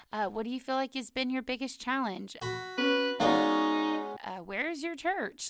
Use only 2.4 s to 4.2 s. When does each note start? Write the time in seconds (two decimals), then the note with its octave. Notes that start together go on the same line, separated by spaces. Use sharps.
2.42 F#4 B5
2.78 C#4 B4
3.20 G#3 B3 C#4 D#4 F#4 D5 F5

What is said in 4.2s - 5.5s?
Uh, where is your church?